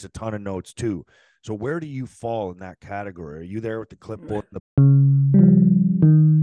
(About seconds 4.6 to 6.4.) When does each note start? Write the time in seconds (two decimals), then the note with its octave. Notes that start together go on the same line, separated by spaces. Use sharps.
4.78 C#3
5.34 G3
5.39 F3
6.02 D#3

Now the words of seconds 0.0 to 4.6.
a ton of notes too. So where do you fall in that category? Are you there with the clipboard mm. in the